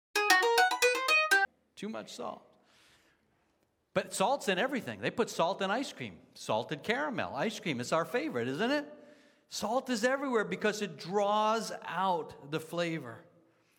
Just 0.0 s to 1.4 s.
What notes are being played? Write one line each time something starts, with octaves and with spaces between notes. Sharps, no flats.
G#4
F#4
A#4
F#5
B5
B4
C5
D#5
G4